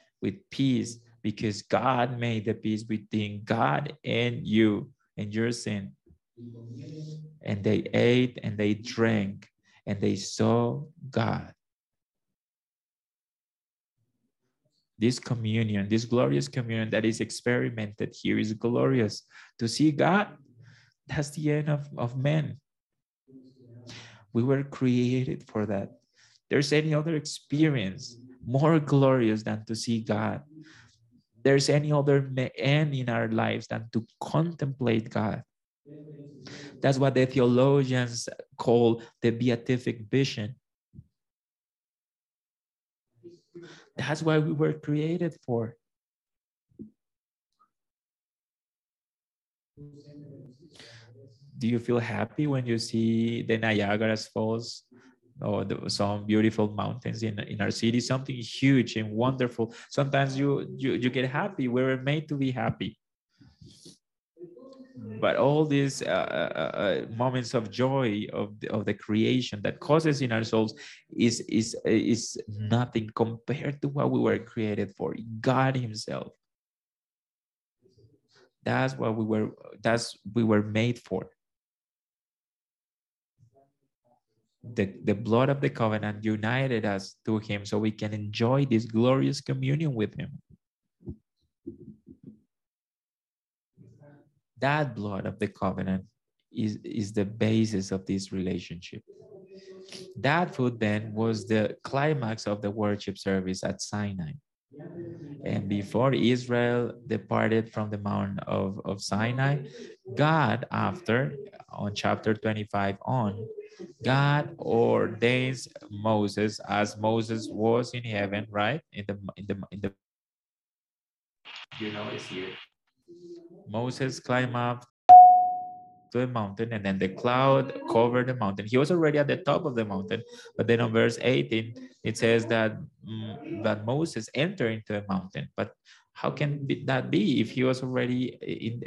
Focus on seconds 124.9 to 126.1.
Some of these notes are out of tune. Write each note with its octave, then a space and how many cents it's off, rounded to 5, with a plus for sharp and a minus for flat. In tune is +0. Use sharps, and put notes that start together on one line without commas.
F#5 -30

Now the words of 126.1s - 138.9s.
to a mountain and then the cloud covered the mountain. He was already at the top of the mountain, but then on verse 18, it says that, um, that Moses entered into a mountain. But how can that be if he was already in,